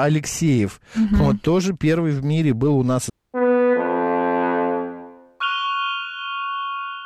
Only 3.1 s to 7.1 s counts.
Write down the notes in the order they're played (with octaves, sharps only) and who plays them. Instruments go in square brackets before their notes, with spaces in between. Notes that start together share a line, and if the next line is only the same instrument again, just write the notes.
[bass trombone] B3
F2
[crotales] C#6 F6 F#6 D#7 F7 G7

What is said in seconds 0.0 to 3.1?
Алексеев. Вот тоже первый в мире был у нас